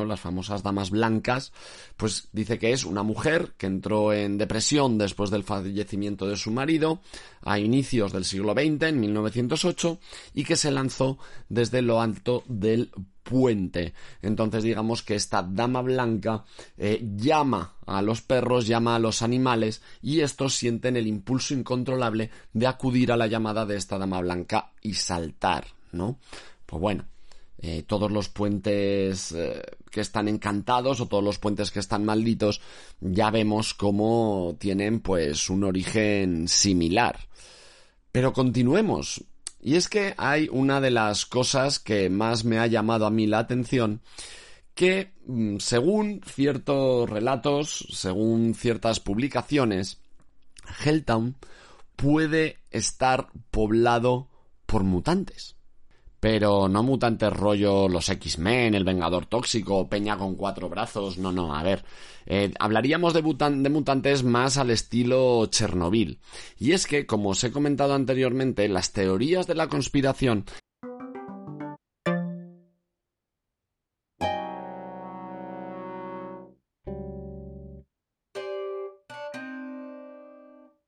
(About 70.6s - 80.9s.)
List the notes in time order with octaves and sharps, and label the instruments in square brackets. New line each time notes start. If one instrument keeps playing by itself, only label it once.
[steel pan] B3
C4
G4
G3
D3
D4
[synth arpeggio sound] F3 D5 A6
[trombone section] C2 F#3 [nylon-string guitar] D#5 G5 G#5
[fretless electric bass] C#2 F#3 G3
[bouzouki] G4 C5 D5 G#5
D4 C#5
C4 D4 D#4